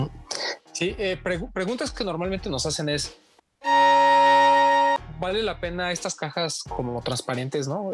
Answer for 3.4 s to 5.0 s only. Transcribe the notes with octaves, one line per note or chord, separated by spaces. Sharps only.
C#4 A#5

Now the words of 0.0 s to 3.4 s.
Sí, eh, preguntas que normalmente nos hacen es